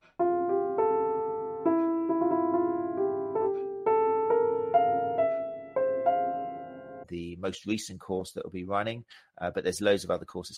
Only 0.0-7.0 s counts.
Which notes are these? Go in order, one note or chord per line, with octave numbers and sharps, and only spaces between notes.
F4
G4
A4
E4
E4
F4
E4
F4
G4
A4
G4
A4
A#4
F5
E5
C5
F5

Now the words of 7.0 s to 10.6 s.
the most recent course that will be running, uh, but there's loads of other courses